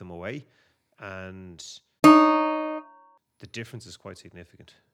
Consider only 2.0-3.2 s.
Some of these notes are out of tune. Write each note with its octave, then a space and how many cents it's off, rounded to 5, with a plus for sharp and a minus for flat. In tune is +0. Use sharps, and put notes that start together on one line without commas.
D#4 -10 C#5 +10